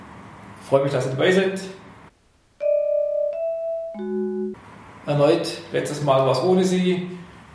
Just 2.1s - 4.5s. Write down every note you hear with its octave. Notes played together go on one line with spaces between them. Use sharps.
D5 D#5
E5
G#3 F#4